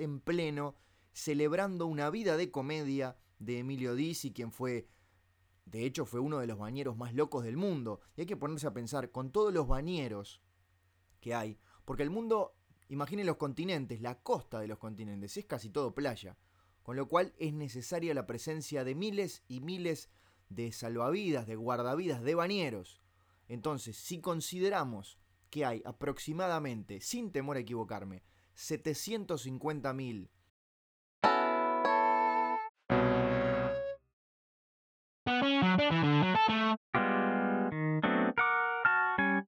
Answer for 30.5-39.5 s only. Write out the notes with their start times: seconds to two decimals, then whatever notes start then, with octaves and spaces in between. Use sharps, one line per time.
31.24 B3 C#4 E4 F#4 A4
31.85 A4 C#5
32.90 C2 B2 C#5
35.27 B3
35.42 C#4
35.62 F#3
35.79 D4
35.91 E3
36.03 D3
36.22 F#3
36.35 A4
36.49 A3
36.95 G3 G#3 B3 F4 G4
37.72 D#3
38.04 F#3 A3 B3 C4 D4
38.38 A#4 F#5 D6
38.85 F#4 A5 F6
39.18 G3 C#4 G#5